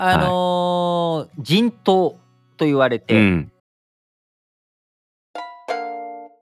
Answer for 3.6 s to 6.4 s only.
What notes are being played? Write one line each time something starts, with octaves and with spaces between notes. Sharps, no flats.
F5 B5
D3 A#3 F5 F#5